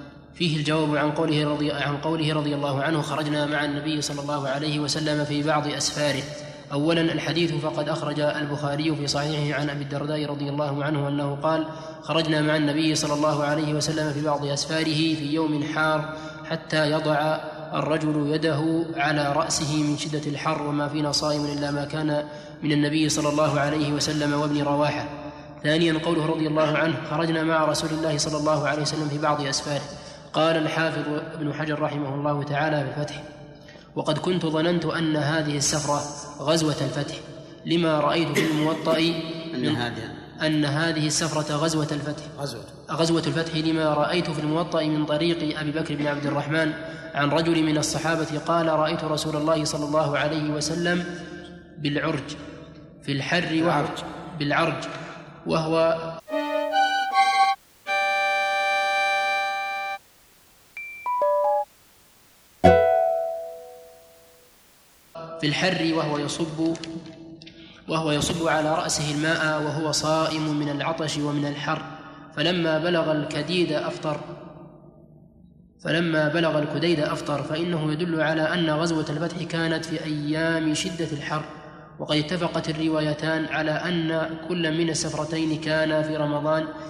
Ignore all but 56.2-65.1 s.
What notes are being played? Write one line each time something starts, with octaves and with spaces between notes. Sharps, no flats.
D4 D#5
G5 F#6
G5 C#6 C7
D5 G5
D7
B5
D5
G#5
B4 C#5 E5 F#5